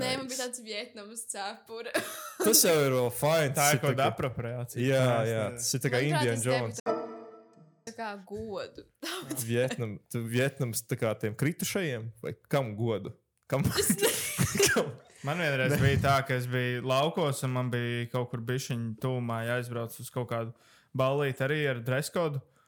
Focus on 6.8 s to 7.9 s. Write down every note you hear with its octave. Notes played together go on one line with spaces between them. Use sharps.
A#3 D#4 E4 A4 B5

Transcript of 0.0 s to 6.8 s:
Nē, man bija tāds vietnams cepura. Tas jau ir vēl fine. Tā ir kaut kāda kā- apropriācija. Jā, es jā, tas ir tā kā Indiana Jones.